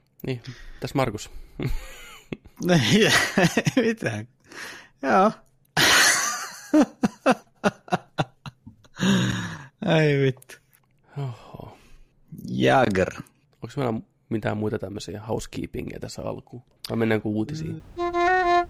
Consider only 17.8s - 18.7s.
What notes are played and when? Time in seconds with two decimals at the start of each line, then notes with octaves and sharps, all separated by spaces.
17.97 F4
18.12 F4
18.27 F#4
18.43 F4